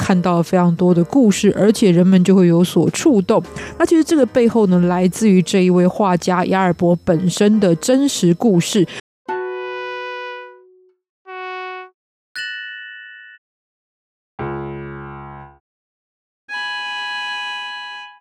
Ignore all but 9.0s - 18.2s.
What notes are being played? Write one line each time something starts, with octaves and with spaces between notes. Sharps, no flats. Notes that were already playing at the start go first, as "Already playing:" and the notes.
F#4 B4 A5
F#4
F#6 A6 A#6 E7 F#7
C#2
G#5 B5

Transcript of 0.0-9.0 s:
看到了非常多的故事，而且人们就会有所触动。那其实这个背后呢，来自于这一位画家亚尔伯本身的真实故事。